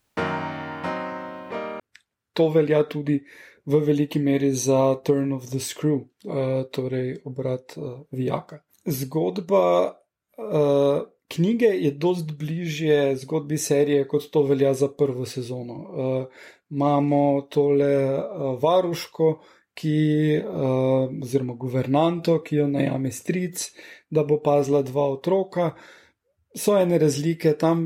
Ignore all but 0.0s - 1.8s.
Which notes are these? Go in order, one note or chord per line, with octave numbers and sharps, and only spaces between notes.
F#2 D#3 F#3 A#3
F#3 C4 D#4
G3 A#3 D#4